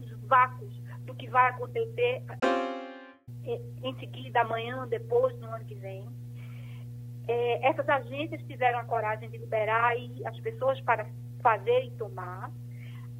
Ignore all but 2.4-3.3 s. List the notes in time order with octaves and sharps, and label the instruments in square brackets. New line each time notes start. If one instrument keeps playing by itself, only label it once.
[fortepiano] C4 C#4 F4 G4 C5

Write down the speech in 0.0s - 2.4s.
os vácuos do que vai acontecer